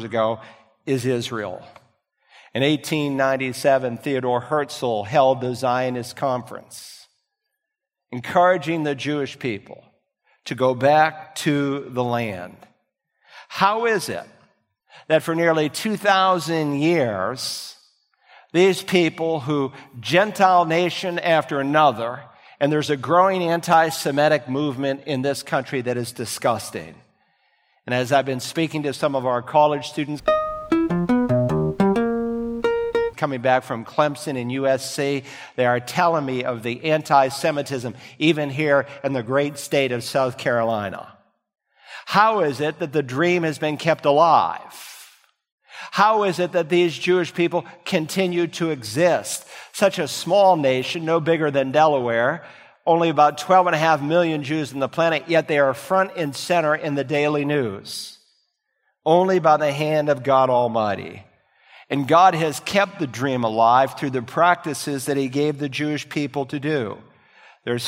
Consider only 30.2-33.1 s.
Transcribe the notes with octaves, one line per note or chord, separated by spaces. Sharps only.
D#5
E4
F3
B3
B2
D#2
G3
A#3
A#4
A#4